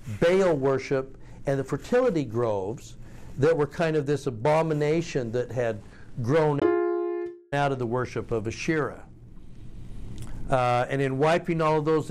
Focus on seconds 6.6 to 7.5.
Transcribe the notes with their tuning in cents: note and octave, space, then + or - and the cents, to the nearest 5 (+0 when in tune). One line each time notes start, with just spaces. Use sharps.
F4 +0 G#4 +0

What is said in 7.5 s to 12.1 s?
out of the worship of Asherah. Uh, and in wiping all of those